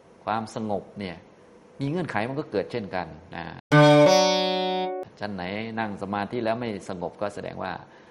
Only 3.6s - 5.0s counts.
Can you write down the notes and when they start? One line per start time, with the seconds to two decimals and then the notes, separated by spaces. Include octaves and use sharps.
3.72 D3
4.06 F#3